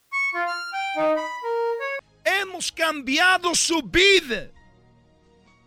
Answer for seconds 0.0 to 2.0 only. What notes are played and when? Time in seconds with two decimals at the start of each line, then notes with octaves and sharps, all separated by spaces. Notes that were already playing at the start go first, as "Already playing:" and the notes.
0.12 C#6
0.34 F4
0.47 F6
0.73 G5
0.96 D#4
1.16 B5
1.43 A#4
1.80 C#5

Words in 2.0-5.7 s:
Hemos cambiado su vida.